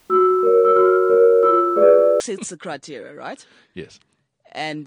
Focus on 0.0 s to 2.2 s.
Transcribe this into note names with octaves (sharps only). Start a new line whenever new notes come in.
F#4 E6
A#4 C#5
E6
F#4 F6
A#4 C#5
F4 E6
G#4 B4 D5